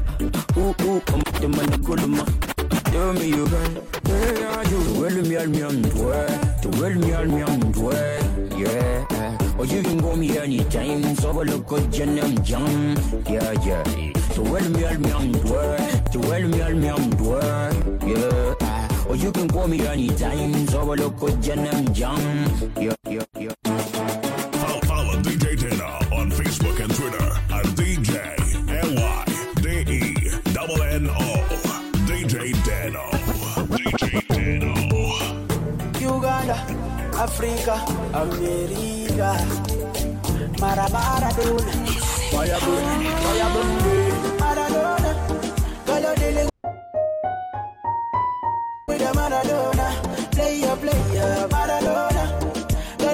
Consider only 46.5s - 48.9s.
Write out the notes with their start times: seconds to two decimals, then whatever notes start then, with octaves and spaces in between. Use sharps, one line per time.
46.64 F5
46.94 D#5
47.24 F#5
47.53 G#5
47.84 A#5
48.14 B5
48.43 A#5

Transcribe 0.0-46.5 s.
Ooh ooh omutima nakuluma Tell me you can Yeah, you Well me al me on To well me al me on Yeah Or you can call me anytime So I look good and I'm young Yeah, yeah So well me al me on To well me al me on Yeah Or you can call me anytime So I look good and I'm young. Yeah, yeah, yeah double N-O DJ Deno. DJ Deno. Uganda, Africa, America. Maradona, fire burn, fire burn, Maradona. Girl, you're dealing